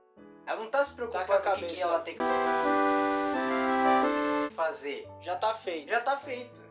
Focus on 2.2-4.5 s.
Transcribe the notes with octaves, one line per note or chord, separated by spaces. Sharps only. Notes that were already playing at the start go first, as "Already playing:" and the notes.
Already playing: B3 E4 G4
C5
B4
D4 G4
C4 E4 G4 A5
F5
E5
D5
D4 A4 C5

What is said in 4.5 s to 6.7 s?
fazer. Já tá feito. Já tá feito.